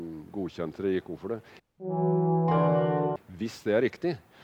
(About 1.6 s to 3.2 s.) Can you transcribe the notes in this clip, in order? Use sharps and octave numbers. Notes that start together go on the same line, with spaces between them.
E3 F#3
D3 F#4 A#4 D5 C6